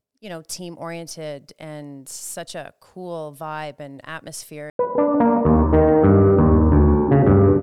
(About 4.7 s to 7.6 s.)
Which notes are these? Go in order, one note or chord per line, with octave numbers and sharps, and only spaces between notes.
B4
D4
A#3
D#2
D#3
G2
D#2
D2
C#3
G2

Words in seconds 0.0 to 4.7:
you know, team oriented and such a cool vibe and atmosphere.